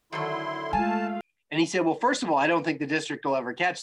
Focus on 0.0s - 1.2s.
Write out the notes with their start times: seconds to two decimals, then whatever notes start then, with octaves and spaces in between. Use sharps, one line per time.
0.12 D3 D#3 F#3 E4 A4 C6
0.73 G#3 A3 F4 F5 G#5 A5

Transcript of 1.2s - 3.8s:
And he said, well, first of all, I don't think the district will ever catch